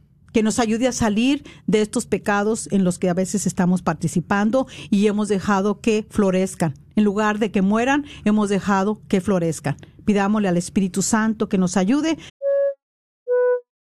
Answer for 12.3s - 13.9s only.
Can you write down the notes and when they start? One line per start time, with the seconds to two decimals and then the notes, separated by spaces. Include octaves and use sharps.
12.43 C#5
13.28 B4